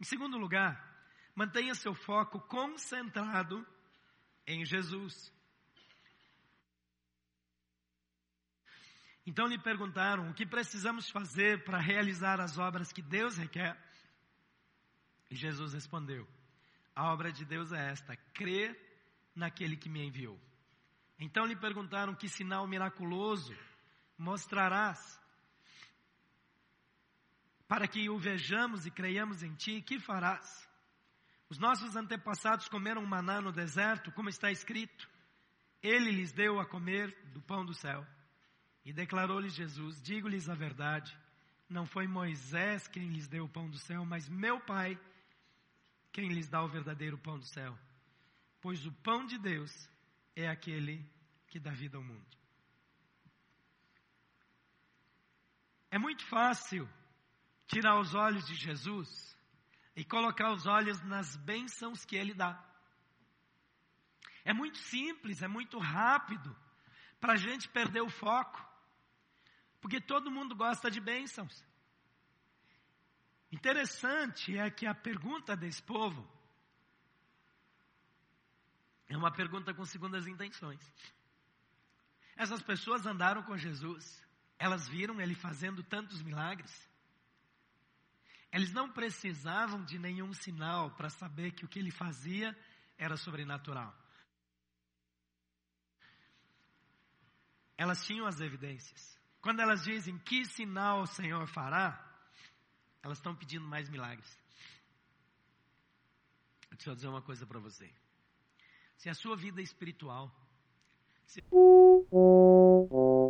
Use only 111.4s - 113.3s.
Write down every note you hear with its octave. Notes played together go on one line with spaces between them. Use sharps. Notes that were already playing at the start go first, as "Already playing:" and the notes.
F#4
F#3
C3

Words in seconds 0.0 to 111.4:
segundo lugar, mantenha seu foco concentrado em Jesus. Então lhe perguntaram o que precisamos fazer para realizar as obras que Deus requer. E Jesus respondeu: A obra de Deus é esta, crer naquele que me enviou. Então lhe perguntaram que sinal miraculoso mostrarás para que o vejamos e creiamos em ti, que farás? Os nossos antepassados comeram maná no deserto, como está escrito. Ele lhes deu a comer do pão do céu. E declarou-lhes Jesus: Digo-lhes a verdade, não foi Moisés quem lhes deu o pão do céu, mas meu Pai quem lhes dá o verdadeiro pão do céu. Pois o pão de Deus é aquele que dá vida ao mundo. É muito fácil tirar os olhos de Jesus e colocar os olhos nas bênçãos que ele dá. É muito simples, é muito rápido para a gente perder o foco. Porque todo mundo gosta de bênçãos. Interessante é que a pergunta desse povo é uma pergunta com segundas intenções. Essas pessoas andaram com Jesus, elas viram ele fazendo tantos milagres. Eles não precisavam de nenhum sinal para saber que o que ele fazia era sobrenatural. Elas tinham as evidências. Quando elas dizem que sinal o Senhor fará, elas estão pedindo mais milagres. Deixa eu dizer uma coisa para você. Se a sua vida espiritual, se